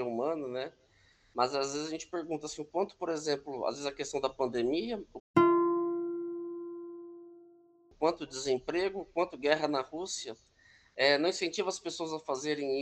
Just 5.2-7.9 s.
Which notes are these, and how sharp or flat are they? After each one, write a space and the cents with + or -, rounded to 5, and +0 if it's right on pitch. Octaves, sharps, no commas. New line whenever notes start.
F4 -25